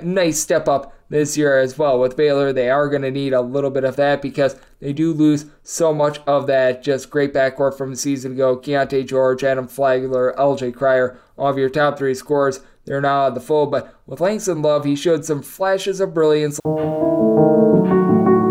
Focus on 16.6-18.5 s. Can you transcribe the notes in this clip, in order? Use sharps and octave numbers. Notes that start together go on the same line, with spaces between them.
D#3
D#3
E4
A3
D#3
A3
F#3
F#4
A2
F#4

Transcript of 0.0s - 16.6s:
uh, nice step up this year as well. With Baylor, they are going to need a little bit of that because they do lose so much of that just great backcourt from the season ago. Keyonte George, Adam Flagler, LJ Cryer, all of your top three scorers. They're now at the full, but with Langston Love, he showed some flashes of brilliance